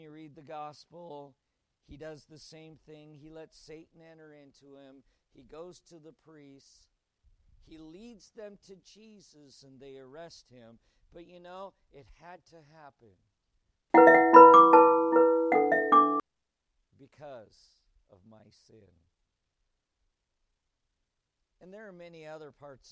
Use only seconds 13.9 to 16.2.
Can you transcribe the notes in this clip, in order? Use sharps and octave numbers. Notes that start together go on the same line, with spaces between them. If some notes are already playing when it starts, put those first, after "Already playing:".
E4 B4 F#5
E5
F#5
E4 B4 B5
D6
E4 B4 A5
E4 B4
D4 A4 F#5
E5
D4 A4 D6